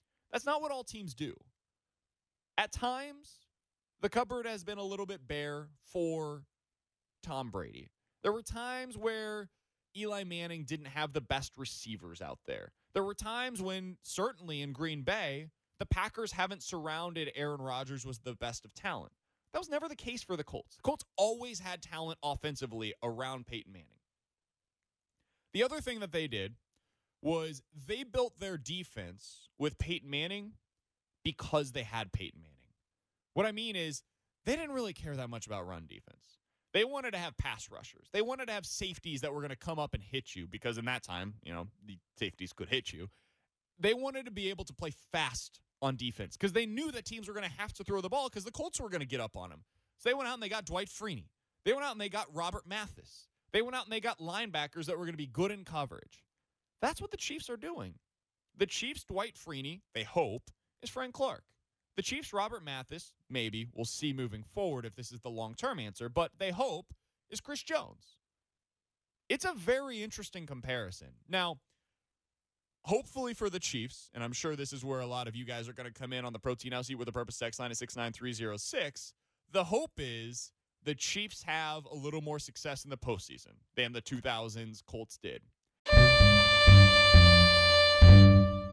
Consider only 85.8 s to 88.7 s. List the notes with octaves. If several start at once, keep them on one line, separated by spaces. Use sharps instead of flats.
C3 D5
B2
G#2
G2
F2
F2
G2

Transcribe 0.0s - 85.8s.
That's not what all teams do. At times, the cupboard has been a little bit bare for Tom Brady. There were times where Eli Manning didn't have the best receivers out there. There were times when, certainly in Green Bay, the Packers haven't surrounded Aaron Rodgers with the best of talent. That was never the case for the Colts. The Colts always had talent offensively around Peyton Manning. The other thing that they did was they built their defense with Peyton Manning because they had Peyton Manning. What I mean is, they didn't really care that much about run defense. They wanted to have pass rushers. They wanted to have safeties that were going to come up and hit you because in that time, you know, the safeties could hit you. They wanted to be able to play fast on defense because they knew that teams were going to have to throw the ball because the Colts were going to get up on them. So they went out and they got Dwight Freeney. They went out and they got Robert Mathis. They went out and they got linebackers that were going to be good in coverage. That's what the Chiefs are doing. The Chiefs' Dwight Freeney, they hope, is Frank Clark. The Chiefs' Robert Mathis, maybe, we'll see moving forward if this is the long term answer, but they hope is Chris Jones. It's a very interesting comparison. Now, hopefully for the Chiefs, and I'm sure this is where a lot of you guys are going to come in on the Protein House Eat with a Purpose text line at 69306. The hope is the Chiefs have a little more success in the postseason than the 2000s Colts did.